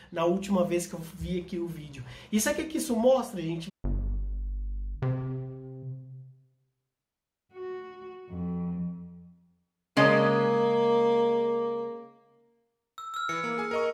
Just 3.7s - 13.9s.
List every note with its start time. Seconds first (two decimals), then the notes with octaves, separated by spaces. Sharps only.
3.84 G1
5.02 C3
7.54 F#4
8.31 F2
9.97 C#3 G#3 A#3 D#5
12.98 E6
13.14 E6 F6
13.29 E3 C#7
13.44 A#3
13.58 G#4 G#5
13.71 A#4 D#5 C#6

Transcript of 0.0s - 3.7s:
na última vez que eu vi aqui o vídeo. Isso aqui que isso mostra, gente?